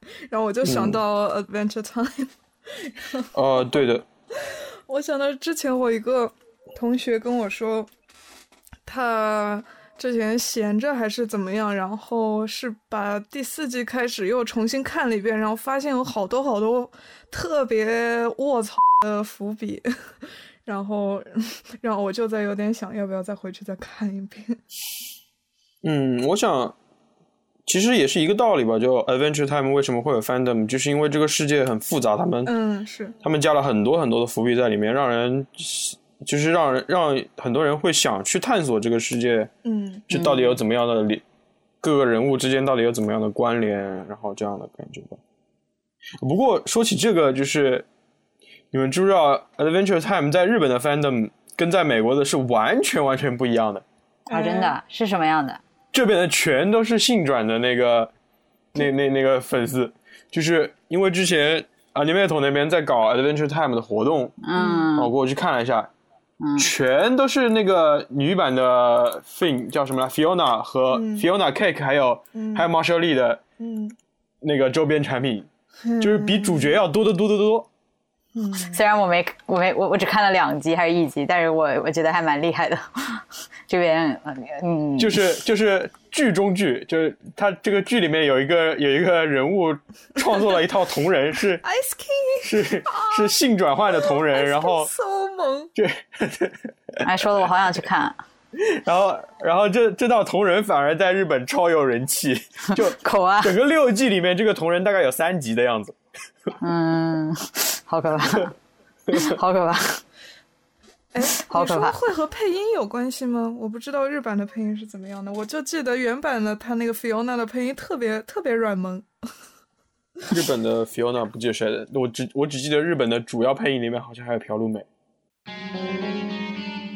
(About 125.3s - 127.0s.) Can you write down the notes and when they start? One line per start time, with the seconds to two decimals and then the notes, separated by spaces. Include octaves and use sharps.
125.47 F#3 G#3
125.61 G3
125.74 F#3 C4
125.89 G3
126.02 G#3 C#4
126.30 D#4
126.56 D4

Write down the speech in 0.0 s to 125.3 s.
然后我就想到 Adventure Time。哦、 呃，对的。我想到之前我一个同学跟我说，他之前闲着还是怎么样，然后是把第四季开始又重新看了一遍，然后发现有好多好多特别卧槽的伏笔，然后然后我就在有点想要不要再回去再看一遍。嗯，我想 其实也是一个道理吧，就 Adventure Time 为什么会有 fandom，就是因为这个世界很复杂，他们嗯是他们加了很多很多的伏笔在里面，让人 就是让人让很多人会想去探索这个世界，嗯，这到底有怎么样的联，各个人物之间到底有怎么样的关联，然后这样的感觉吧。不过说起这个，就是 你们知不知道 Adventure Time 在日本的 fandom 跟在美国的是完全完全不一样的？啊，真的是什么样的？这边的全都是性转的那个，那那那个粉丝，就是因为之前 Animator 那边在搞 Adventure Time 的活动，嗯，我过去看了一下，嗯，全都是那个女版的 Fin 叫什么来，Fiona 和 Fiona Cake 还有、嗯、还有 Marshall Lee 的，嗯，那个周边产品，就是比主角要多得多得多。嗯，虽然我没我没我我只看了两集还是一集，但是我我觉得还蛮厉害的。这边嗯，就是就是剧中剧，就是他这个剧里面有一个有一个人物 创作了一套同人，是 Ice King，是 是性转换的同人，然后 so 萌， 这 哎说的我好想去看。然后然后这这道同人反而在日本超有人气，就 口啊，整个六季里面这个同人大概有三集的样子。嗯，好可怕，好可怕。哎，好可怕！会和配音有关系吗？我不知道日版的配音是怎么样的，我就记得原版的他那个 Fiona 的配音特别特别软萌。日本的 Fiona 不记得谁的，我只我只记得日本的主要配音里面好像还有朴璐美，